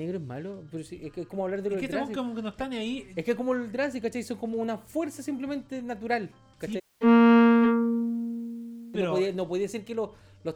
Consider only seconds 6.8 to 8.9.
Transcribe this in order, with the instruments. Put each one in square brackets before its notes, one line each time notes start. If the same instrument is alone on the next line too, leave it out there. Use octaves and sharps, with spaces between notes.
[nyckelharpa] A#3